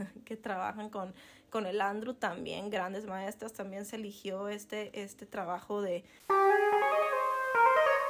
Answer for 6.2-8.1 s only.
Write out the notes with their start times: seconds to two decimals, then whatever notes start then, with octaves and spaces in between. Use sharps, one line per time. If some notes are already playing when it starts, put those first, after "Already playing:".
6.30 G4
6.50 G#4
6.72 G#4
6.82 C#5
6.92 D#5
7.02 C#5
7.13 C5
7.54 A#4
7.66 C5
7.76 D#5
7.86 C#5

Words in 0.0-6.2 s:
que trabajan con, con el Andrew también, grandes maestras, también se eligió este, este trabajo de,